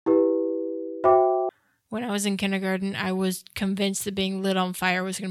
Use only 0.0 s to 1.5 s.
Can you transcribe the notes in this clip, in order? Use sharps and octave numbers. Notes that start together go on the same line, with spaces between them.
E4 G4 B4
F#4 C5 E5 G5 D6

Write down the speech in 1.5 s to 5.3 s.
When I was in kindergarten, I was convinced that being lit on fire was going